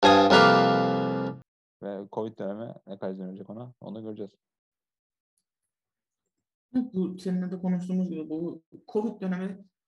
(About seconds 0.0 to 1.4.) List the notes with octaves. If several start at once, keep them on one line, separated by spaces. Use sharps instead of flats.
G2 F3 G#5 D#6
C2 F2 A#3 B4 F5 D6